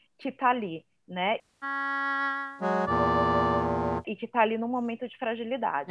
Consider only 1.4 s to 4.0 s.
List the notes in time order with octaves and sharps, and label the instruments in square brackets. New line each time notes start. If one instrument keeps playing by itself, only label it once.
[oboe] C#4
[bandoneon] F#3 G#3
[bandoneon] E2 A#2 [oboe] D5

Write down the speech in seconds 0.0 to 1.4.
que está ali né?